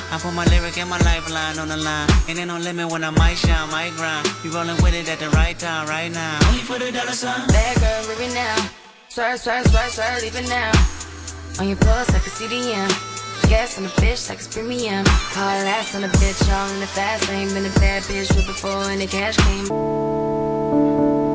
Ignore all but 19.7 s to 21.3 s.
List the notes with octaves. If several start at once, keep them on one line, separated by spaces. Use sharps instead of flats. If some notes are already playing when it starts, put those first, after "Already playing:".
Already playing: D3 A3 E4 A4
D4
D4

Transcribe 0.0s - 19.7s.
I put my lyric and my lifeline on the line. And ain't no limit when I might shine, might grind. You rolling with it at the right time, right now. Only for the dollar sign. Bad girl, it now. Swerve, swerve, swerve, swerve, leave it now. On your pulse, I can see the end. Gas on the bitch, like it's premium. Call ass on the bitch, all in the fast lane. Been a bad bitch with before and the cash came.